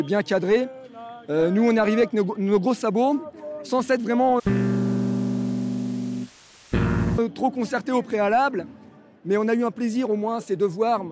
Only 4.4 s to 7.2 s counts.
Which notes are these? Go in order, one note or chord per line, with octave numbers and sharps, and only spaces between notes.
B2 G3
A1 F#2 A#2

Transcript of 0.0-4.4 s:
bien cadré. Euh, nous, on est arrivé avec nos, gros sabots, sans s'être vraiment